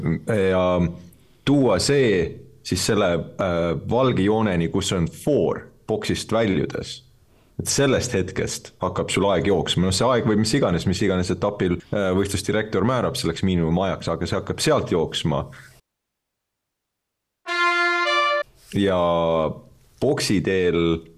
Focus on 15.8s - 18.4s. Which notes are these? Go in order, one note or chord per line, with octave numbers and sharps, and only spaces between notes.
F4
D5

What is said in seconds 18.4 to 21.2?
ja boksi teel